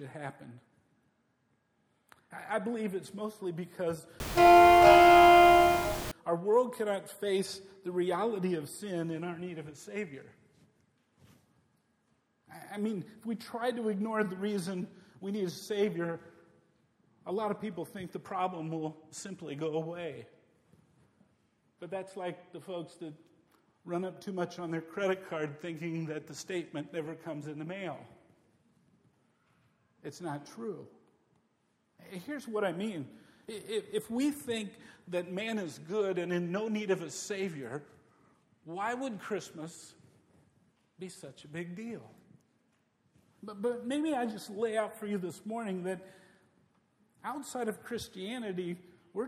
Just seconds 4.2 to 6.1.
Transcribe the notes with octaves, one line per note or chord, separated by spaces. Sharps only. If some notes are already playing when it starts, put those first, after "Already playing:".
A3 F4
G#3 D#4 E4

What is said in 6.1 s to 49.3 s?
our world cannot face the reality of sin and our need of a Savior. I mean, if we try to ignore the reason we need a Savior, a lot of people think the problem will simply go away. But that's like the folks that run up too much on their credit card thinking that the statement never comes in the mail. It's not true. Here's what I mean. If we think that man is good and in no need of a Savior, why would Christmas be such a big deal? But, but maybe I just lay out for you this morning that outside of Christianity, we're